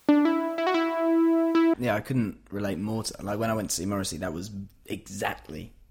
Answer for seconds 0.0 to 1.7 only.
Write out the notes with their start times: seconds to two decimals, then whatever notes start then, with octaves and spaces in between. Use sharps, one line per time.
0.09 D4
0.25 E4
0.58 E4
0.67 F#4
0.74 E4
1.55 E4